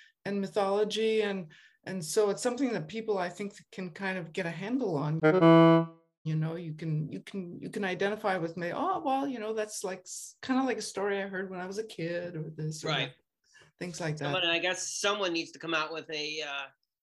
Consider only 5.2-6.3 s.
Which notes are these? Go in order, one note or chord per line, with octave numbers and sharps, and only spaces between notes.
D#3
F#3
E3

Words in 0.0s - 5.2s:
and mythology. And and so it's something that people i think can kind of get a handle on